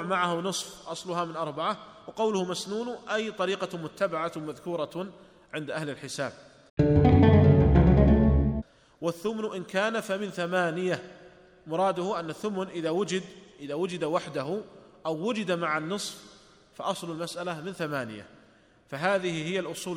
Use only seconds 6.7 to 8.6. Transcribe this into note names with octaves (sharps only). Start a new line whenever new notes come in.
D3
F#2
B3
F#2 C#4
A3
D3
G#3
C#3
C#2
C#2 F3
F#3
C#3
G#3
C#3 A3
C#2